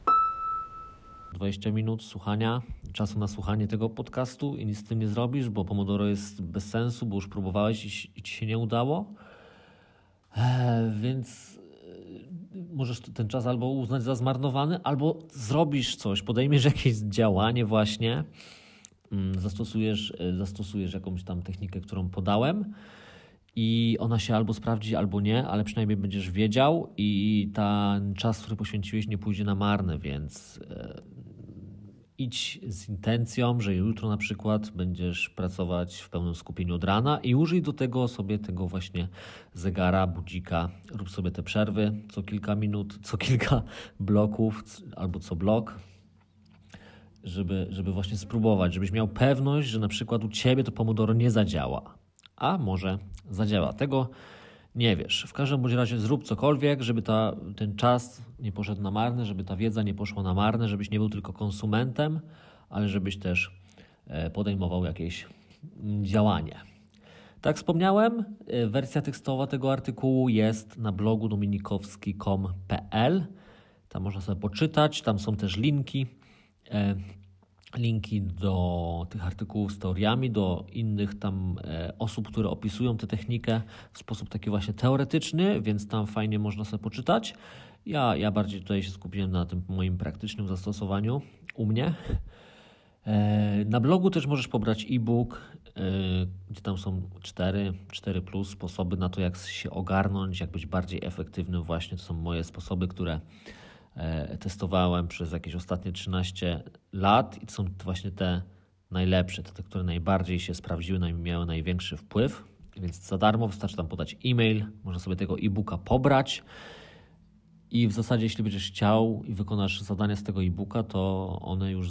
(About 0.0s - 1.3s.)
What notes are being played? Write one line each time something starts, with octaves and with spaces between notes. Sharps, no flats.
E6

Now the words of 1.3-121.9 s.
20 minut słuchania, czasu na słuchanie tego podcastu i nic z tym nie zrobisz, bo Pomodoro jest bez sensu, bo już próbowałeś i, i ci się nie udało. E, więc e, możesz ten czas albo uznać za zmarnowany, albo zrobisz coś, podejmiesz jakieś działanie właśnie, mm, zastosujesz, e, zastosujesz jakąś tam technikę, którą podałem i ona się albo sprawdzi, albo nie, ale przynajmniej będziesz wiedział i ten czas, który poświęciłeś, nie pójdzie na marne, więc e, idź z intencją, że jutro na przykład będziesz pracować w pełnym skupieniu od rana i użyj do tego sobie tego właśnie zegara, budzika. Rób sobie te przerwy co kilka minut, co kilka bloków albo co blok, żeby, żeby właśnie spróbować, żebyś miał pewność, że na przykład u Ciebie to Pomodoro nie zadziała a może zadziała. Tego nie wiesz. W każdym bądź razie zrób cokolwiek, żeby ta, ten czas nie poszedł na marne, żeby ta wiedza nie poszła na marne, żebyś nie był tylko konsumentem, ale żebyś też e, podejmował jakieś działanie. Tak wspomniałem, e, wersja tekstowa tego artykułu jest na blogu dominikowski.com.pl. Tam można sobie poczytać, tam są też linki. Linki do tych artykułów z teoriami, do innych tam e, osób, które opisują tę technikę w sposób taki właśnie teoretyczny, więc tam fajnie można sobie poczytać. Ja, ja bardziej tutaj się skupiłem na tym moim praktycznym zastosowaniu u mnie. E, na blogu też możesz pobrać e-book, e, gdzie tam są cztery, cztery plus sposoby na to, jak się ogarnąć, jak być bardziej efektywnym. Właśnie to są moje sposoby, które testowałem przez jakieś ostatnie 13 lat i to są właśnie te najlepsze, te, które najbardziej się sprawdziły, miały największy wpływ. Więc za darmo wystarczy tam podać e-mail, można sobie tego e-booka pobrać. I w zasadzie, jeśli będziesz chciał i wykonasz zadania z tego e-booka, to one już